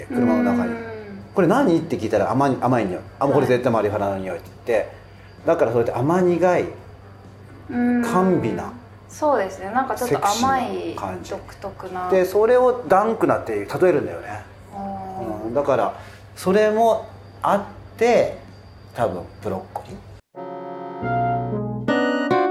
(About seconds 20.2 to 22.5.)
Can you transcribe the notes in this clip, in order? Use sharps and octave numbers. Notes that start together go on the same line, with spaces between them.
C#3 F3 F#3
B1 F5
G#3
B3 C#4 D4 D#5 A#5 F#6
F4 F#4 C5 D5